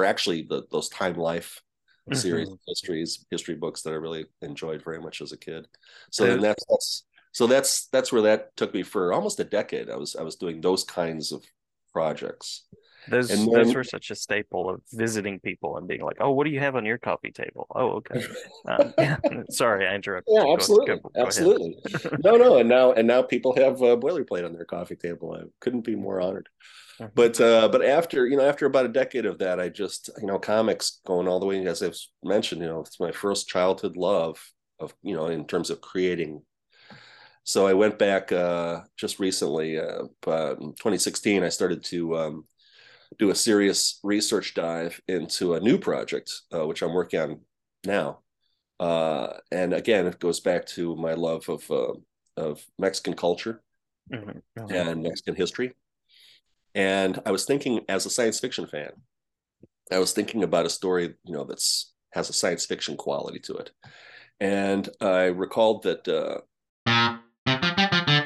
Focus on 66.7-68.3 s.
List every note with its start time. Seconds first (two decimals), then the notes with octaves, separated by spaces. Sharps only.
66.87 A#2
67.47 C3
67.63 F3
67.78 G3
67.92 F3
68.08 D3